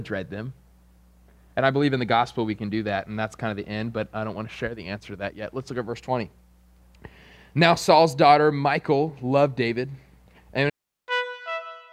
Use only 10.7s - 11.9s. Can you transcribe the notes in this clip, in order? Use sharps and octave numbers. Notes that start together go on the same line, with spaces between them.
B4
E5